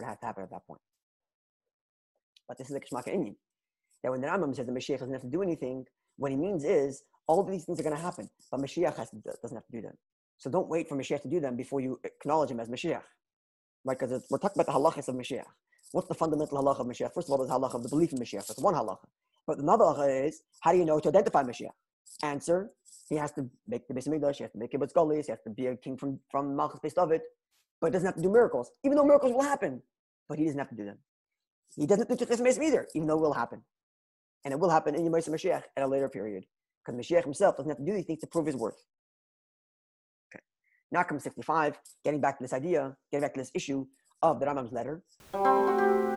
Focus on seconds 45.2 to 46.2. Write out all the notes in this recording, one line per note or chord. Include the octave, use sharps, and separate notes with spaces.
G3
C4
A3
F#4
G4